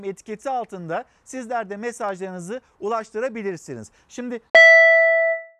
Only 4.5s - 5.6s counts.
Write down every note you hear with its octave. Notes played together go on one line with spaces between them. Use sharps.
E5 B6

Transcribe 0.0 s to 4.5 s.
etiketi altında sizler de mesajlarınızı ulaştırabilirsiniz. Şimdi